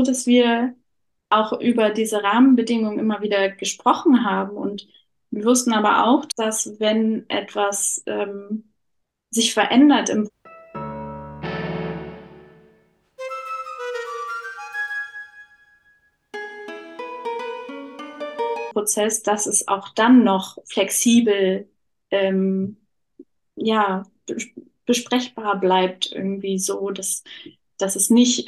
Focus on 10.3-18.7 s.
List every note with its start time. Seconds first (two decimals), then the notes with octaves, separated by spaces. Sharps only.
10.45 E5 E7
10.74 D2 C#5 E6
11.43 E3 F#3 A4 E5 F#5
13.18 C5
13.30 E6
13.46 E6
13.65 D#6
13.78 B4
13.93 A#4
14.06 D6
14.28 F6
14.43 G6
14.57 G#5
14.74 G#6
14.89 G#6
16.34 G#4
16.68 E4
16.99 B4
17.25 A#4
17.39 B4
17.68 C#4
17.99 D4
18.20 D5
18.39 A#4
18.56 G#5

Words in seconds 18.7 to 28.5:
Prozess, dass es auch dann noch flexibel, ähm, ja, besprechbar bleibt irgendwie so, dass, dass es nicht